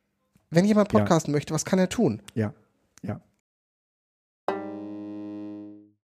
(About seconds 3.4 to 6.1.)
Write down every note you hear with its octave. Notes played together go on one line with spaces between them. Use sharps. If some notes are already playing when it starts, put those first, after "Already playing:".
G#2 G3